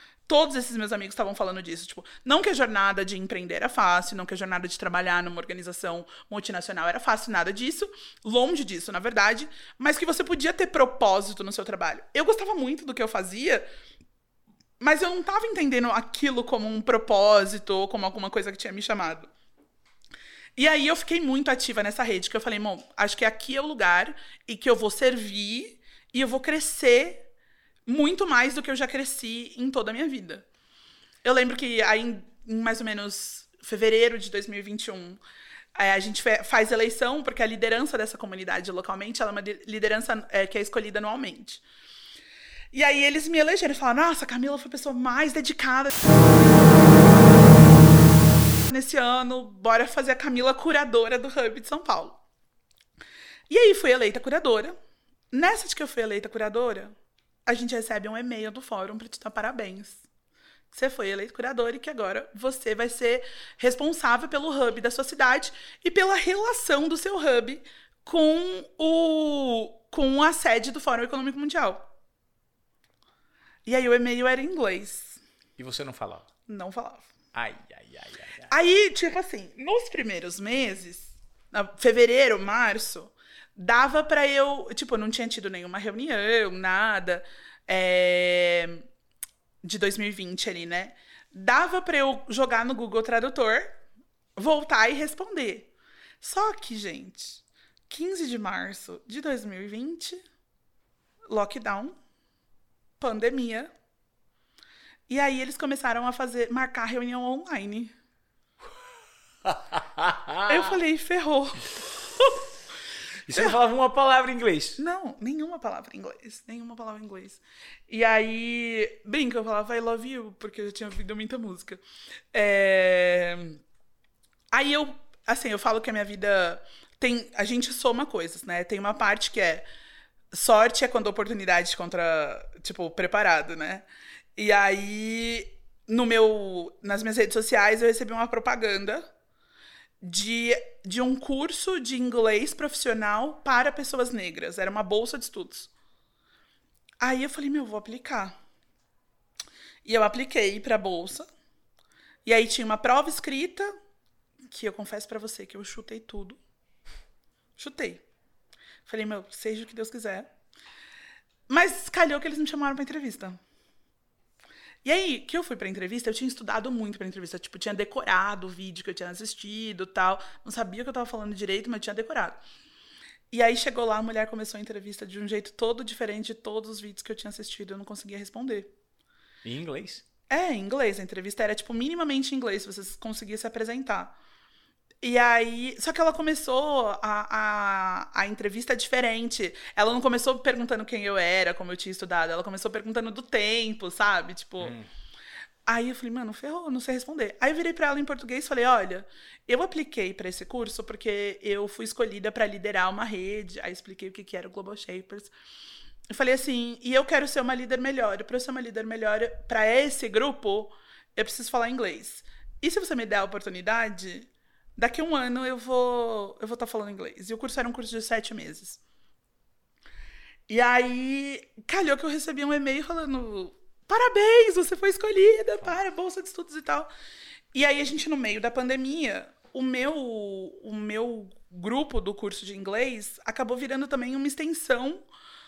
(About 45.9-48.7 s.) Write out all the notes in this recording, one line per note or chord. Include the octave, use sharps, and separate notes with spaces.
E2 A#2 D#3 E3 G3 A3